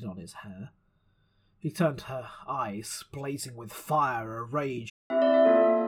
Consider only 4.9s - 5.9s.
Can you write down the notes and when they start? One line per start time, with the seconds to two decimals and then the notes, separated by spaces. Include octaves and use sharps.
5.10 C4 E4 G4 E5
5.22 D5
5.34 E5
5.45 A#3 F4 A4